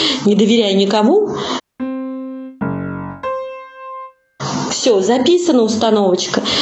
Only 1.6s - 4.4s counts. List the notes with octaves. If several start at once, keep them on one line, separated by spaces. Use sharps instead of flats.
C4
F#1
C5